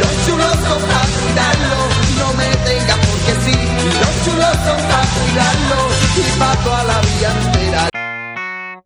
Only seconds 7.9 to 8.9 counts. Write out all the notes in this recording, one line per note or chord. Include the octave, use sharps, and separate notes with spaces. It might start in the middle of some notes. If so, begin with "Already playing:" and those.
A#2 F4
F#3 F#4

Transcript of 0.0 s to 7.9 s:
Los chulos son para cuidarlo, no me tengas porque sí. Los chulos son para cuidarlo, y para toda la vida entera.